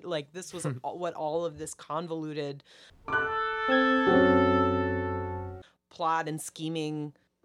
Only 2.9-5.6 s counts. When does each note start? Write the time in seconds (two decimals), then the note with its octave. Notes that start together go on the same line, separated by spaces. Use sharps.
3.08 A4 D6 F#6
3.68 C4 E6 G#6
4.07 F#2 C4 C#4 F#4